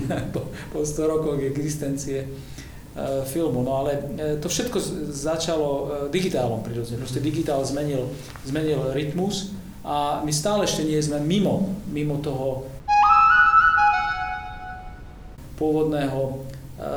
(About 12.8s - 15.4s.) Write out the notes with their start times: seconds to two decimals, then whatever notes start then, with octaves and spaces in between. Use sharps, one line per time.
12.88 G#5
13.03 D#6
13.10 E6
13.31 F#6
13.45 E6
13.56 E6
13.61 F#6
13.77 G#5
13.92 F#5